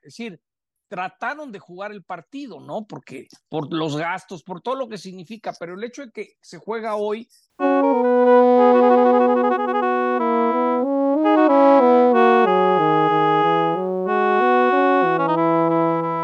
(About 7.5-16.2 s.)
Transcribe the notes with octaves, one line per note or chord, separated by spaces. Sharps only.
C#4 F#4
A#4
B3
B4
B4
G#4
F#4
G#4
F#4
G#4
F#4
G#4
F#4
G#4
F#4
G#4
F#4
B3 G#4
F#4
G#4
F#4
A#3 E4
B3
C#4
D#4
G#4
F#4
C#4 E4
B3
A#3 F#4
F#3 G#4
D#3
D#3
E3
F#3
G#3 F#4
B3
C#4
E3
C#4
D#4
E4
E4
E4